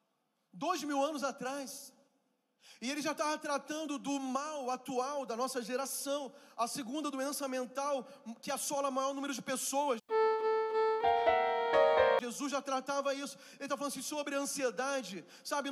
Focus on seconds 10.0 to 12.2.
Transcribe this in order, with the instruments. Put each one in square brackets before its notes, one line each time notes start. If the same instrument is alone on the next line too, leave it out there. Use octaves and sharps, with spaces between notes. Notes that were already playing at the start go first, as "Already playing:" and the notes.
[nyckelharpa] A4
A4
A4
[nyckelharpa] A#4 [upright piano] F5 G5
[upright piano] E5 F#5
C#5 D#5
C5 D5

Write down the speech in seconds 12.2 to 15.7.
Jesus já tratava isso. Ele está falando assim sobre a ansiedade, sabe?